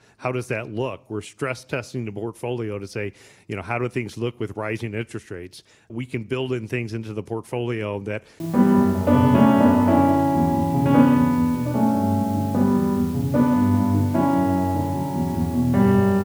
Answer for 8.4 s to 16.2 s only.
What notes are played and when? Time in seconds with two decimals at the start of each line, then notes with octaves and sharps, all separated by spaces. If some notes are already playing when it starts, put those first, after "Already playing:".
Already playing: E3
8.54 F#3 G3 B3
8.74 F#2
8.95 F#2
9.07 B3 D4
9.14 C#3
9.34 F#3 A3 C#4
9.54 F#2
9.60 B3 D4
9.74 F#2
9.87 C#4 E4
9.94 D3
10.14 F#3
10.35 E2
10.54 E2
10.74 C#3
10.86 C#4
10.94 F#3 B3 D4
11.14 E2
11.35 E2
11.54 B2
11.66 D4
11.74 F#3 A3 C#4
11.94 G2
12.14 G2
12.35 D3
12.55 F#3 G3 B3
12.74 E2
12.95 E2
13.14 C#3
13.34 F#3 B3 D4
13.55 G2
13.74 G2
13.94 D3
14.14 F#3 C#4 E4
14.35 F#2
14.54 F#2
14.74 D3
14.94 F#3
15.14 E2
15.34 E2
15.54 B2
15.74 F#2 G3
15.94 F#2